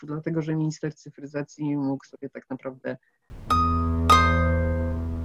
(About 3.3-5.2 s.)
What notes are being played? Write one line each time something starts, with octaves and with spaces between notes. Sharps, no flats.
E2 D#6
C5 D#6